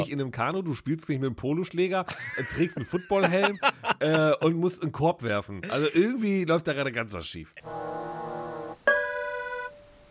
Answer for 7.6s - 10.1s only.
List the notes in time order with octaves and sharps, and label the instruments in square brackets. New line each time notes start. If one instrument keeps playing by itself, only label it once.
[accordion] A#2 D#3 E3
[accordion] B4 [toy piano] D5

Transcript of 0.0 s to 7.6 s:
nicht in einem Kanu, du spielst nicht mit einem Poloschläger, äh, trägst einen Footballhelm äh, und musst einen Korb werfen. Also irgendwie läuft da gerade ganz was schief.